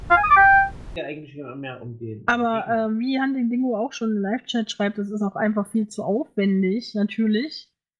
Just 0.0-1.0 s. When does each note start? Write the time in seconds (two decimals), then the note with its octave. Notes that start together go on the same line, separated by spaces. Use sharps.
0.11 F5
0.17 G#5
0.24 D#6
0.30 D6
0.37 G5